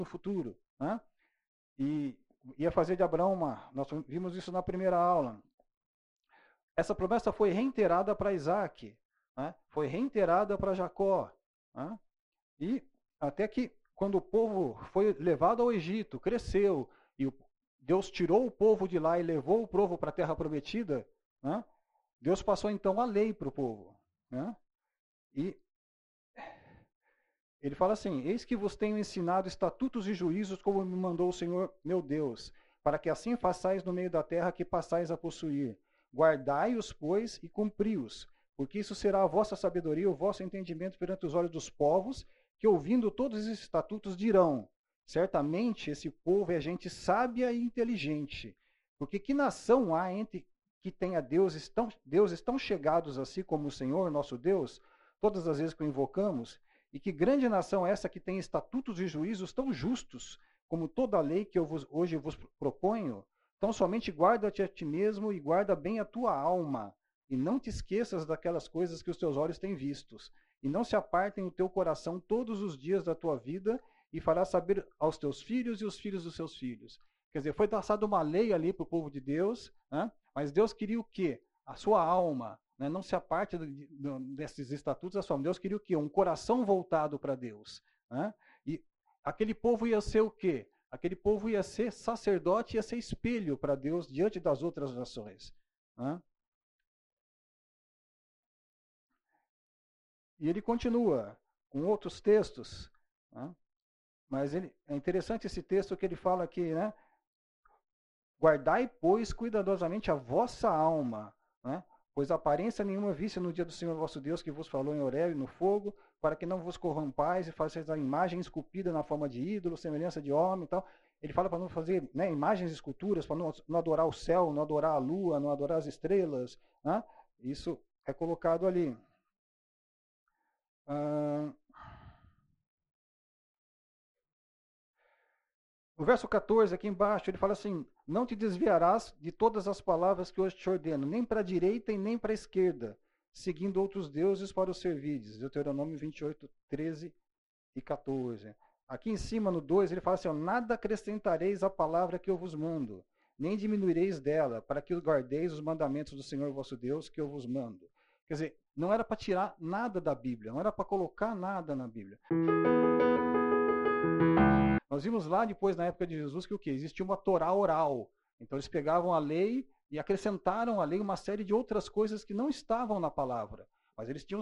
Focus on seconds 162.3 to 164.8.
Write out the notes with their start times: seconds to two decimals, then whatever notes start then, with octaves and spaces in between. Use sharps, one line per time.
162.31 E3
162.48 G#4
162.65 B3
162.83 G#4
163.00 B3
163.16 B3
163.34 G#4
163.52 G#4
163.68 G#4
163.85 G#4
164.03 E3
164.20 E3
164.37 C#2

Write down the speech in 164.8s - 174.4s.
Nós vimos lá depois, na época de Jesus, que o quê? Existia uma Torá oral então eles pegavam a lei e acrescentaram à lei uma série de outras coisas que não estavam na palavra. Mas eles tinham